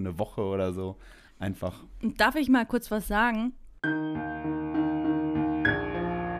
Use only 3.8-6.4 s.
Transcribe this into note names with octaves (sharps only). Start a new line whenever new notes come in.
D#3 G6
D#2
D#3
D#3
D#3
D#2
A#1 G#6
F3